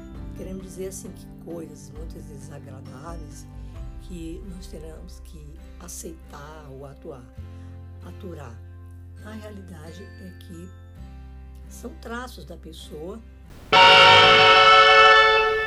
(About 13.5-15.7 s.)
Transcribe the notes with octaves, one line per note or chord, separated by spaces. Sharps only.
A4 C#5 F#5 A#5 E6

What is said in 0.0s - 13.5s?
Queremos dizer assim que coisas muitas vezes desagradáveis que nós teremos que aceitar ou atuar, aturar. A realidade é que são traços da pessoa